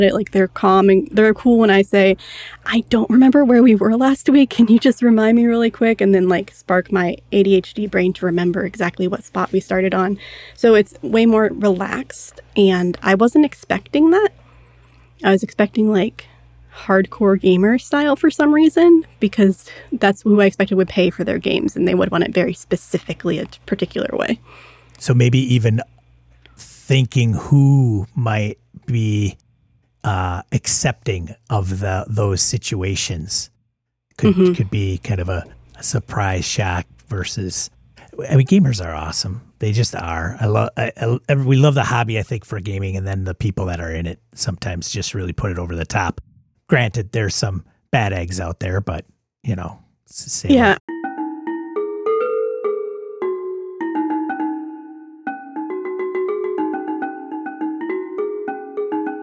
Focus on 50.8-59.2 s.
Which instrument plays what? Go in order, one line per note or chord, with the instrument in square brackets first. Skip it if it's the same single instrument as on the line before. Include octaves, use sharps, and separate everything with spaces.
[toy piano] E4
C#4
D#4
E4
G#4
A4
B4
G#4
F#4
E4
D#4
D#4
C#4
D#4
C#4
D#4
F#4
F#4
F#4
F#4
G#4
F#4
D#4
C#4
D#4
C#4
D#4
C#4
D#4
E4
F#4
G#4
C#4
G#4
D#4
C#4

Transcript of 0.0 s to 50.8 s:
it. Like they're calm and they're cool when I say, I don't remember where we were last week. Can you just remind me really quick? And then like spark my ADHD brain to remember exactly what spot we started on. So it's way more relaxed. And I wasn't expecting that I was expecting like hardcore gamer style for some reason because that's who I expected would pay for their games and they would want it very specifically a particular way. So maybe even thinking who might be uh, accepting of the those situations could mm-hmm. could be kind of a, a surprise shock versus I mean, gamers are awesome. They just are. I love. I, I, we love the hobby. I think for gaming, and then the people that are in it sometimes just really put it over the top. Granted, there's some bad eggs out there, but you know, yeah,